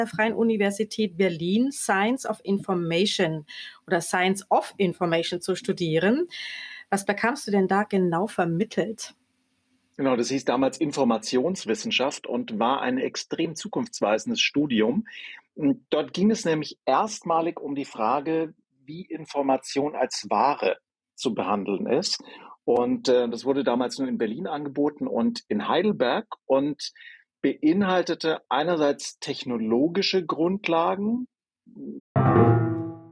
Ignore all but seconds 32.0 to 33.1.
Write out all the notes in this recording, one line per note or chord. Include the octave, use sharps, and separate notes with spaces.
C3
E2
A#2
E3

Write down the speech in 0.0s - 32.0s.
Freien Universität Berlin Science of Information oder Science of Information zu studieren. Was bekamst du denn da genau vermittelt? Genau, das hieß damals Informationswissenschaft und war ein extrem zukunftsweisendes Studium. Dort ging es nämlich erstmalig um die Frage, wie Information als Ware zu behandeln ist. Und äh, das wurde damals nur in Berlin angeboten und in Heidelberg und beinhaltete einerseits technologische Grundlagen,